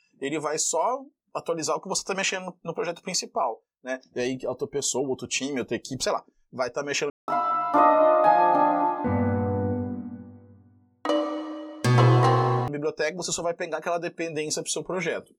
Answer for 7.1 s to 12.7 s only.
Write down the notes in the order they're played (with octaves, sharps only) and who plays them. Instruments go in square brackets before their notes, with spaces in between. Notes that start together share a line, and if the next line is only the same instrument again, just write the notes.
[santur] F5 B5 E6
D4 F4 C5 D#5
F3 G#5
D4 G5
[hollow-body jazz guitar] G2 A#2 B3
[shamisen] D#4 D5
[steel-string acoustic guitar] B2
[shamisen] E4 G#4 C5
A#3 C4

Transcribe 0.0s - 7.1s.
ele vai só atualizar o que você está mexendo no projeto principal né? E aí a outra pessoa, outro time, outra equipe, sei lá, vai estar tá mexendo